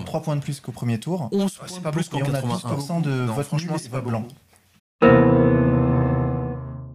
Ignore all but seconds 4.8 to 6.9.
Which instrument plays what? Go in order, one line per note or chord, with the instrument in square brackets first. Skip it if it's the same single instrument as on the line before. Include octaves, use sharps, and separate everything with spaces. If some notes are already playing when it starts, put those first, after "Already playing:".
[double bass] D#2 C3 [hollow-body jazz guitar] E3 A#3 B3 [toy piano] A#4 C5 E5